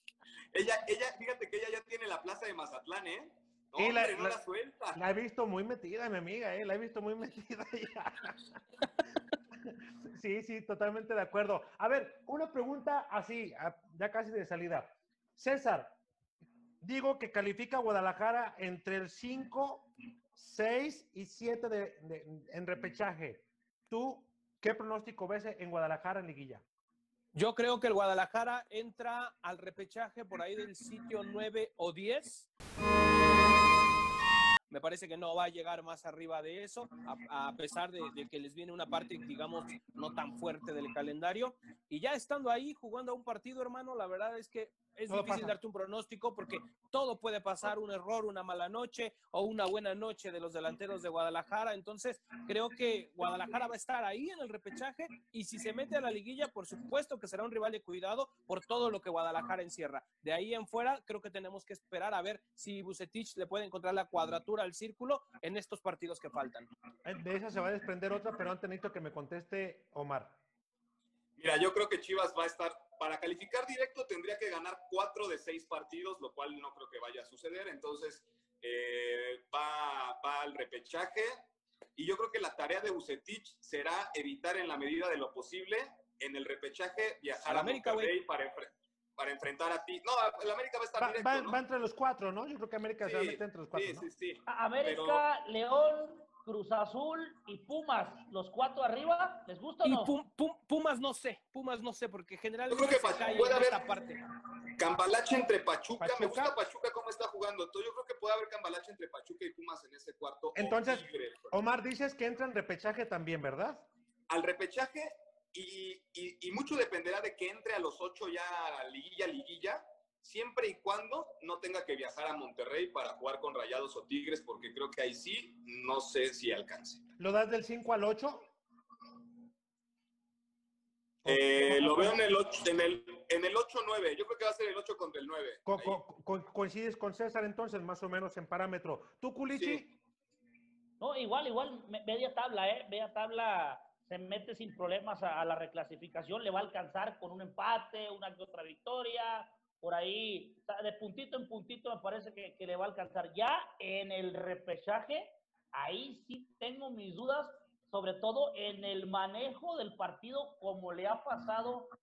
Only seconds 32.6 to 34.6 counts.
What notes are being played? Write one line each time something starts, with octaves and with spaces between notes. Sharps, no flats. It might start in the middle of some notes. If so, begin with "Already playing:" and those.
D#2 D#3 G#3 C6 D#6
A#5 C#6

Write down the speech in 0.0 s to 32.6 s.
Ella, ella, fíjate que ella ya tiene la plaza de Mazatlán, ¿eh? No, la- hombre, no la- la suelta. La he visto muy metida, mi amiga, ¿eh? La he visto muy metida ya. Sí, sí, totalmente de acuerdo. A ver, una pregunta así, ya casi de salida. César, digo que califica a Guadalajara entre el 5, 6 y 7 de, de- en repechaje. ¿Tú qué pronóstico ves en Guadalajara en liguilla? Yo creo que el Guadalajara entra al repechaje por ahí del sitio 9 o 10.